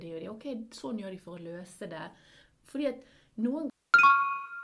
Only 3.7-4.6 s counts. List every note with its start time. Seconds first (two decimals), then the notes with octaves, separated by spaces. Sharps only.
3.94 F6
3.99 D#7
4.03 C#6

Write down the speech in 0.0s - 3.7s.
det og det. Ok, sånn gjør de for å løse det. Fordi at noen